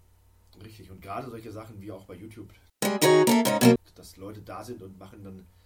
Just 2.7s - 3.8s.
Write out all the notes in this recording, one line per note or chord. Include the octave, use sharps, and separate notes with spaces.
G3 G#3
D#3 D#4 E4 F#4 G#4 C#5
A#3 A4 E5
G#2 C#4 D#4
B2 F#3 A#3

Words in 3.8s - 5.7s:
dass Leute da sind und machen dann